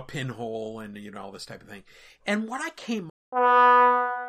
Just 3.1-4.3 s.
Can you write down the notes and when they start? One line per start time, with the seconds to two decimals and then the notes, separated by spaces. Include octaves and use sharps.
3.34 B3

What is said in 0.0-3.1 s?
pinhole, and you know, all this type of thing. And what I came